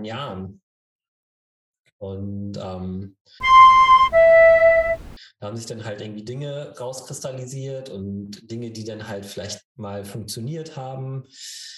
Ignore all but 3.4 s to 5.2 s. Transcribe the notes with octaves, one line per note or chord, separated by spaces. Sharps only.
C6
E5